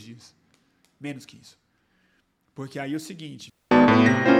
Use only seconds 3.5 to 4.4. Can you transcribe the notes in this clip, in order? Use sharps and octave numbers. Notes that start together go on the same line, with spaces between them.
G#1 G#2 B3 F#4 D5 A5
A2 B3
C3 A#6
A#3 C#4 E4 F4 C5 G5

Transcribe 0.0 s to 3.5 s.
dias. Menos que isso. Porque aí é o seguinte,